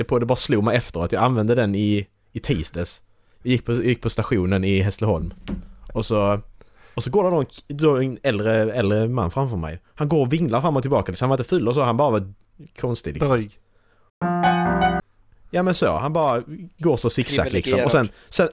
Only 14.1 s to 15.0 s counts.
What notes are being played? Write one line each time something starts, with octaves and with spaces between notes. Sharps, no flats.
F3
F3 F#5 G#5
C2
F#5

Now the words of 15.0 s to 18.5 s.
Ja men så, han bara går så zigzag liksom. Och sen, sen,